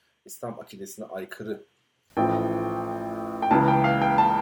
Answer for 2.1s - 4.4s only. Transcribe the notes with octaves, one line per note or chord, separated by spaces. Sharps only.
A1 A2 F3 G5
G5
C#2 C#3 E3 A5
G5
F5
G5
A5